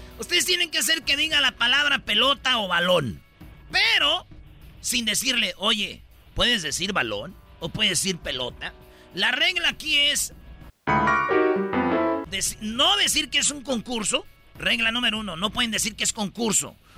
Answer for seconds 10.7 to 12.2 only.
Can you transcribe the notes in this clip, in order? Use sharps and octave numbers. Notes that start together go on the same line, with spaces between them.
C#2 A2 D3 B5 D#6 C#7
C#6 D6 F6 F#6 A#6 D7
D#4 F#4 G4 A#4 C#5
G3
F2 B3
C#4 E4 A4 C5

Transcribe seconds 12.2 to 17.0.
no decir que es un concurso. Regla número uno, no pueden decir que es concurso.